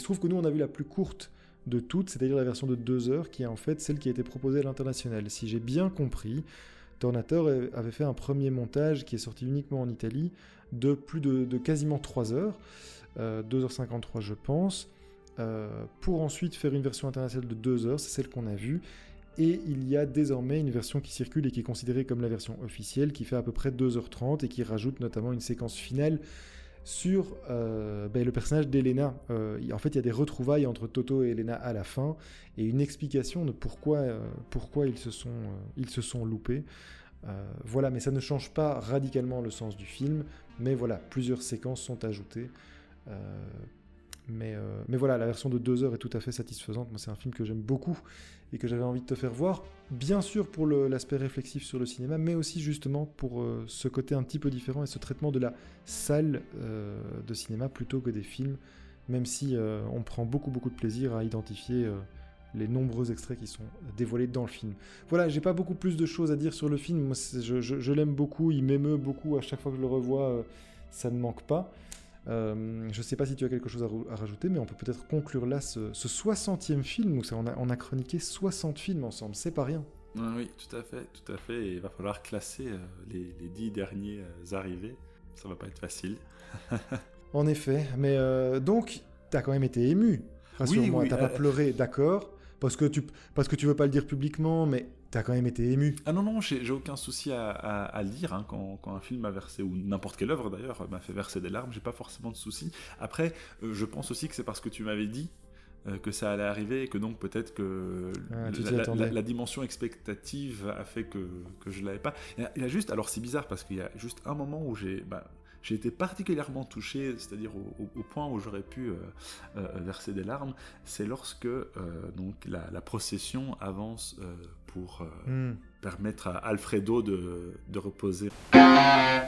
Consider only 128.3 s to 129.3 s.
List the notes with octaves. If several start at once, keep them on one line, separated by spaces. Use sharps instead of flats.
C3 C4 F4 G#4
C#3
C3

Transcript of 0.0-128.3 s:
trouve que nous on a vu la plus courte de toutes, c'est-à-dire la version de 2 heures, qui est en fait celle qui a été proposée à l'international. Si j'ai bien compris, Tornator avait fait un premier montage qui est sorti uniquement en Italie de plus de, quasiment 3 heures, 2h53 euh, je pense, euh, pour ensuite faire une version internationale de 2 heures, c'est celle qu'on a vue. Et il y a désormais une version qui circule et qui est considérée comme la version officielle, qui fait à peu près 2h30 et qui rajoute notamment une séquence finale sur euh, ben, le personnage d'Elena. en fait, il y a des retrouvailles entre Toto et Elena à la fin, et une explication de pourquoi, pourquoi ils, se sont, ils se sont loupés. Euh, voilà, mais ça ne change pas radicalement le sens du film, mais voilà, plusieurs séquences sont ajoutées. Euh, mais, euh, voilà, la version de 2 heures est tout à fait satisfaisante. Moi, c'est un film que j'aime beaucoup et que j'avais envie de te faire voir. Bien sûr pour l'aspect réflexif sur le cinéma, mais aussi justement pour ce côté un petit peu différent et ce traitement de la salle de cinéma plutôt que des films, même si on prend beaucoup beaucoup de plaisir à identifier les nombreux extraits qui sont dévoilés dans le film. Voilà, j'ai pas beaucoup plus de choses à dire sur le film. Moi, je, l'aime beaucoup, il m'émeut beaucoup à chaque fois que je le revois, euh, ça ne manque pas. Euh, je ne sais pas si tu as quelque chose à, rajouter, mais on peut peut-être conclure là ce, 60e film, où on a, on a chroniqué 60 films ensemble, c'est pas rien. Oui, tout à fait, tout à fait. Et il va falloir classer euh, les, les, dix derniers euh, arrivés. Ça va pas être facile. en effet, mais donc, tu as quand même été ému. Rassure-moi, oui, t'as pas pleuré, d'accord parce que tu parce que tu veux pas le dire publiquement, mais T'as quand même été ému. Ah non, non, j'ai aucun souci à, à, lire hein, quand, quand, un film m'a versé, ou n'importe quelle œuvre d'ailleurs, m'a fait verser des larmes, j'ai pas forcément de souci. Après, euh, je pense aussi que c'est parce que tu m'avais dit euh, que ça allait arriver et que donc peut-être que ah, la, dimension expectative a fait que, que je l'avais pas. Il y, a, juste, alors c'est bizarre parce qu'il y a juste un moment où j'ai bah, j'ai été particulièrement touché, c'est-à-dire au, point où j'aurais pu euh, euh, verser des larmes, c'est lorsque donc la, procession avance pour hmm. permettre à Alfredo de, de reposer